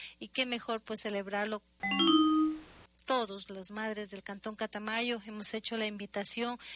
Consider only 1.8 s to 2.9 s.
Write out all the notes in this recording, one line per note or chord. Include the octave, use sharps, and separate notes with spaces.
G3
C#4
E4
D#4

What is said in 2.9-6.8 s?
todos, las madres del Cantón Catamayo, hemos hecho la invitación